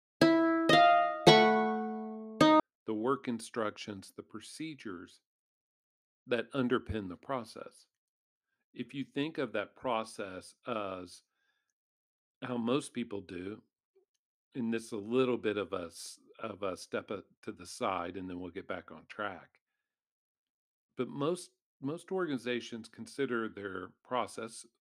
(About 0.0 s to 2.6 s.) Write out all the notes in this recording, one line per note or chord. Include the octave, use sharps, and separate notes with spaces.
E4
D#5 F5
A3 F#5 B5 C#6
D#4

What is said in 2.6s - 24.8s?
the work instructions, the procedures that underpin the process. If you think of that process as how most people do, and this is a little bit of a of a step to the side, and then we'll get back on track. But most most organizations consider their process.